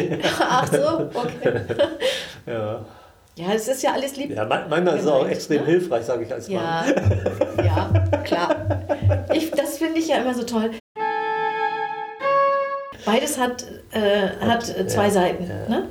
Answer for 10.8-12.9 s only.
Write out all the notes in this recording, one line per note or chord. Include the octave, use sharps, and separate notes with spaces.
A4 G#5
C#5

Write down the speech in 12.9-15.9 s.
Beides hat, äh, hat zwei Ja, Seiten, ja, ne?